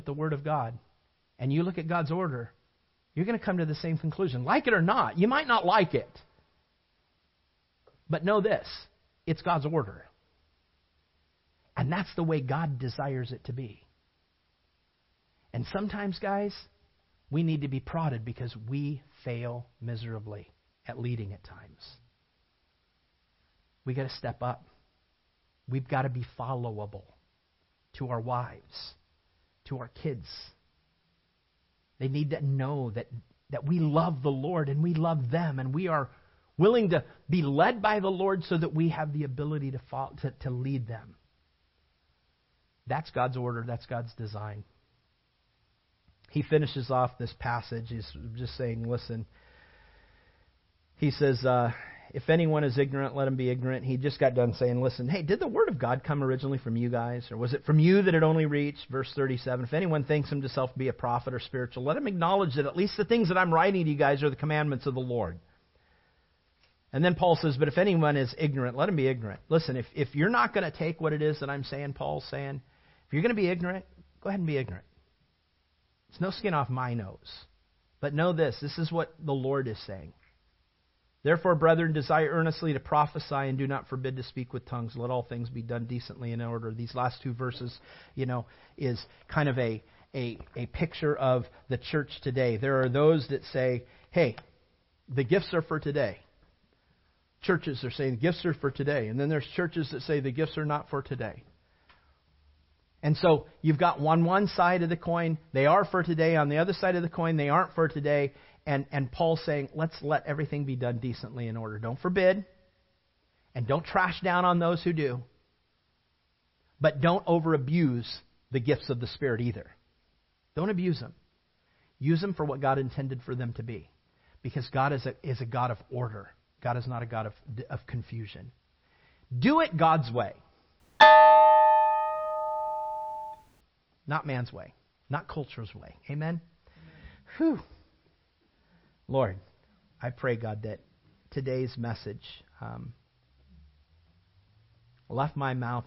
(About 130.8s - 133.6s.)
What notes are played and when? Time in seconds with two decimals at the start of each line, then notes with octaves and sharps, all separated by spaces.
131.01 D#5 A5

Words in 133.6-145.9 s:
not man's way not culture's way. Amen? Whew. Lord, I pray, God, that today's message um, left my mouth